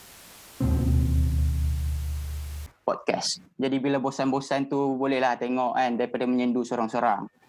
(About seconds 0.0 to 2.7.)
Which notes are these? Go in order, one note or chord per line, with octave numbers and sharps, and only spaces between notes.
D1 D#2 B2 C4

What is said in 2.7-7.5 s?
Podcast. Jadi bila bosan-bosan tu bolehlah tengok kan daripada menyendu sorang-sorang.